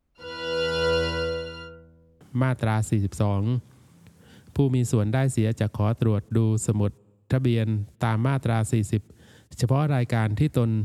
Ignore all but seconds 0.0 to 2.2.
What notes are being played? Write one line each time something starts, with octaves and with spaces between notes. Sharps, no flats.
E2 B4 F6